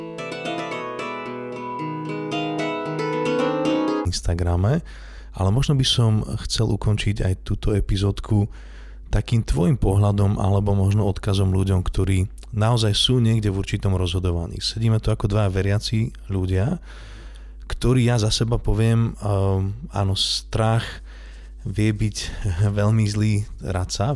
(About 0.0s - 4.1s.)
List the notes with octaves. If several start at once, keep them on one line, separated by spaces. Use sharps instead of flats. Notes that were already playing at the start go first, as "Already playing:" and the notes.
Already playing: E3 A3
C3 D5 E5
E5 F#5
E3 A3 D#5 F5
D5 E5
B2 C#5 D#5
G#3 B3 D5 E5
B2
G#3 B3
D#3
G#3 B3
D#3 D#5 F5
G#3 B3 E5 F#5
D#3
A4 B4
F#3 B3
B3 C#4
D#3 C4 D4
F#3 B3 C#4 D#4
G#4